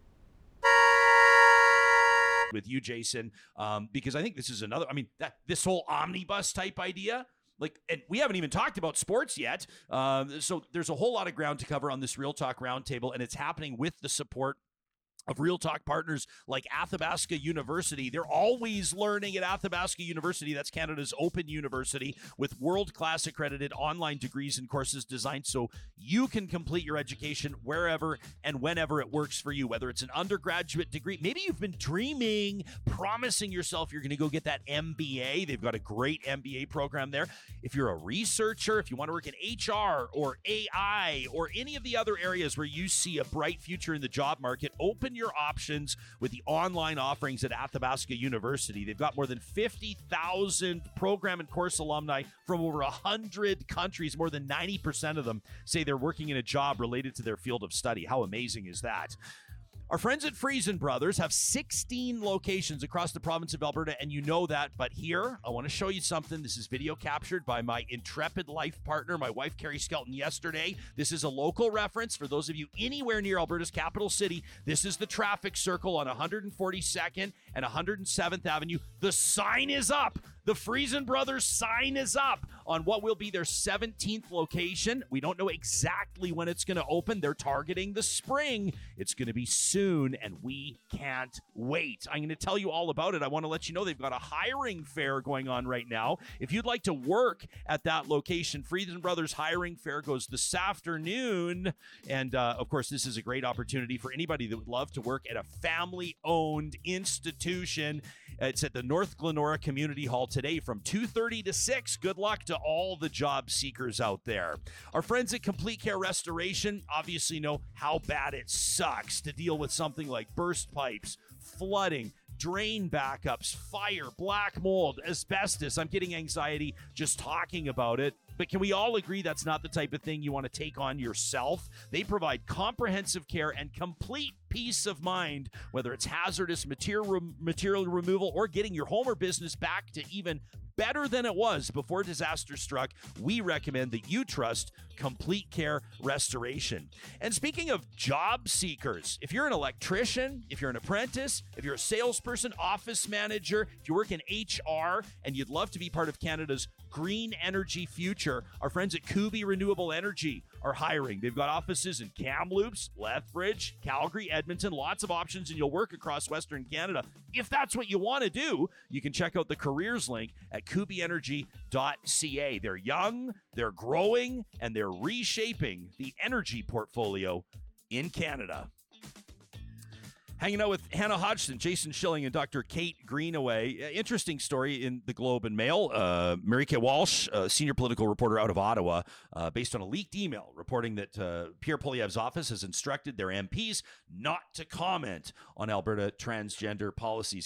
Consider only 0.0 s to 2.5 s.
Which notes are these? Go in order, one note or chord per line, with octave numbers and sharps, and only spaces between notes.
A#4 C#5 A#5 B5